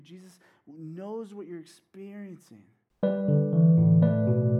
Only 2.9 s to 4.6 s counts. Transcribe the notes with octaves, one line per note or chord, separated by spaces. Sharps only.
G3 B4 D5
D3
E3
A2
A3 B4 D5
B2